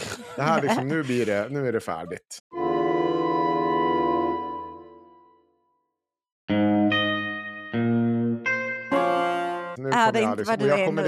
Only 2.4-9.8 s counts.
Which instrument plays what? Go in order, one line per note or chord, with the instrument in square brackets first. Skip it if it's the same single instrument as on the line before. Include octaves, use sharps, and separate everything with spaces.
[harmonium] E2 D3 F4 [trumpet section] B5
[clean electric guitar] G#2
D#5
A#2
C5
[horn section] F3 [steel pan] C#4 C#5 [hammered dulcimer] C5 D6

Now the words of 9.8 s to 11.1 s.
Nu Är det jag inte liksom, vad du är kommer nu?